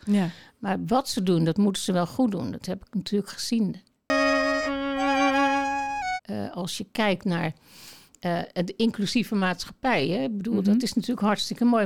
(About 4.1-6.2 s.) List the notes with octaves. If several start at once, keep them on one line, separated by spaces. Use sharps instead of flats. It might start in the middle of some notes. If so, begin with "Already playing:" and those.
Already playing: C#4 D#5
C#4
G5
G#5
G5
G#5
F#5